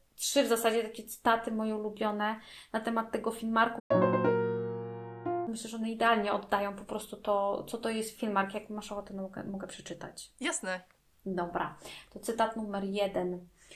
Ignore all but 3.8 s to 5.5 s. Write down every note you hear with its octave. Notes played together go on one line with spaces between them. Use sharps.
A#2 F#3 C#5
C5
C5
A#4
F4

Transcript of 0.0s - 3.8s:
trzy w zasadzie takie cytaty moje ulubione na temat tego Finmarku.